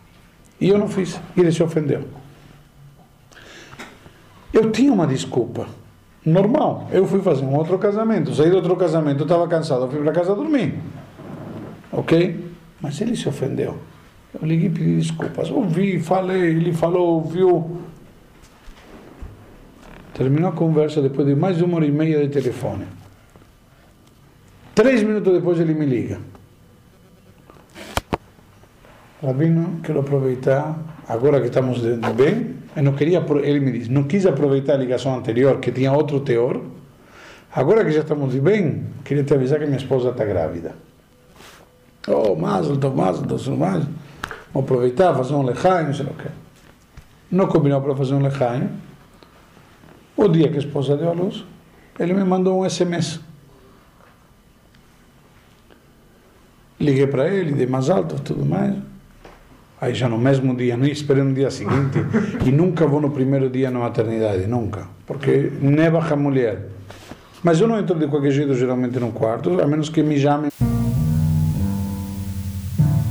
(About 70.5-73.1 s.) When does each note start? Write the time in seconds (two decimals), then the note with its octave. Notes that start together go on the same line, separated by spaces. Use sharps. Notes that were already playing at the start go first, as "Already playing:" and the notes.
70.61 A#1 C3 A#3
70.96 F#1 D#2
71.53 F1 G2
72.78 F2 A2 D3 E3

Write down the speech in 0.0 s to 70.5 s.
E eu não fiz. Ele se ofendeu. Eu tinha uma desculpa. Normal. Eu fui fazer um outro casamento. Saí do outro casamento, estava cansado, fui para casa dormir. Ok? Mas ele se ofendeu. Eu liguei e pedi desculpas. Ouvi, falei, ele falou, ouviu. Terminou a conversa depois de mais uma hora e meia de telefone. Três minutos depois ele me liga. Rabino, quero aproveitar, agora que estamos bem, eu não queria, ele me disse, não quis aproveitar a ligação anterior, que tinha outro teor, agora que já estamos bem, queria te avisar que minha esposa está grávida. Oh, Mazel tov, Mazel tov, mais. Vamos aproveitar, fazer um lechaim, não sei o quê. Não combinou para fazer um lechaim. O dia que a esposa deu a luz, ele me mandou um SMS. Liguei para ele, dei mais alto, tudo mais. Aí já no mesmo dia, nem esperei no dia seguinte. e nunca vou no primeiro dia na maternidade, nunca. Porque neva a mulher. Mas eu não entro de qualquer jeito, geralmente, no quarto, a menos que me chamem